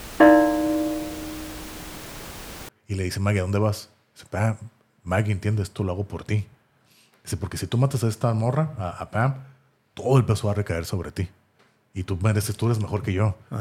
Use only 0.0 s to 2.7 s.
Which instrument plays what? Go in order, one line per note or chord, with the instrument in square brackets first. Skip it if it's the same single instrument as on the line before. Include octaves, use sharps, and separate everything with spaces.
[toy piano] D#4 E4 A#4 D5 F5 C6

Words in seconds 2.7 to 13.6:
y le dice, Maggie, ¿a dónde vas? Dice, Pam, Maggie, entiendes, esto lo hago por ti. Dice, porque si tú matas a esta morra, a, a Pam, todo el peso va a recaer sobre ti. Y tú mereces, tú eres mejor que yo.